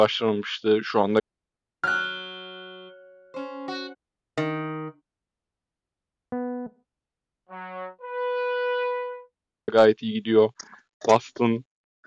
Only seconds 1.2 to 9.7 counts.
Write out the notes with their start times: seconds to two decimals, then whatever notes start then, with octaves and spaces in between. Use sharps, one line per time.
1.84 F#3 F6 F#6
3.34 C#4 C5
3.68 F#4
4.37 D#3
6.32 B3
7.50 F#3
8.02 B4